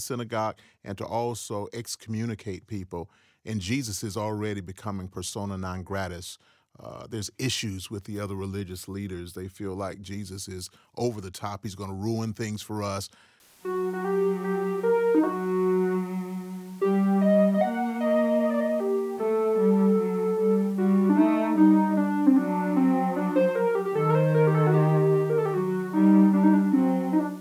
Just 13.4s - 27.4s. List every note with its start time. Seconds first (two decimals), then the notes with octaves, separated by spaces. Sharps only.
13.64 F#3 F#4
13.93 F#4
14.04 G4
14.44 G4
14.83 A#4
15.15 D#4
15.23 F#3 F#4
16.81 G3 G4
17.21 D#5
17.54 D#5
17.60 A#3 F#5
18.01 D#5
18.40 D#5
18.50 D5
18.60 D#5
18.80 G4
19.19 A3 A4
19.59 G3
19.99 F#3
20.39 G3
20.77 G3 F#4
21.09 D4
21.17 A3 D#4
21.57 G3 D#4
21.97 D4
22.26 C4
22.36 F#3 D4
22.76 C4
23.16 D4
23.36 C5
23.55 A#4
23.75 G4
23.85 G4
23.95 D#3 A4
24.10 A#4
24.15 C5
24.34 A#4
24.47 G4
24.55 A4
24.67 F#4
24.74 G4
25.30 A#4
25.38 A4
25.45 G4
25.54 F#3 F#4
25.93 G3 D#4
26.33 G3 D4
26.43 D#4
26.53 D4
26.73 F#3 C4
27.13 D#4
27.19 D4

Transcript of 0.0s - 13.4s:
synagogue and to also excommunicate people. And Jesus is already becoming persona non gratis uh, there's issues with the other religious leaders. They feel like Jesus is over the top. He's going to ruin things for us.